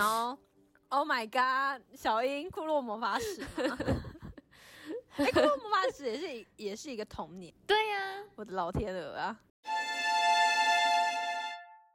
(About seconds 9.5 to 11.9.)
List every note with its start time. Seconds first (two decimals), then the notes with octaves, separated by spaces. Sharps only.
9.70 F5 A5